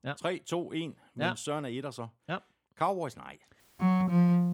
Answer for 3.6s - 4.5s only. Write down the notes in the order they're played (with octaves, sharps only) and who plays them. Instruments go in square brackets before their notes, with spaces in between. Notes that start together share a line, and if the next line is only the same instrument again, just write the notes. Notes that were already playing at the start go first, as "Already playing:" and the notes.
[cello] F#3
F3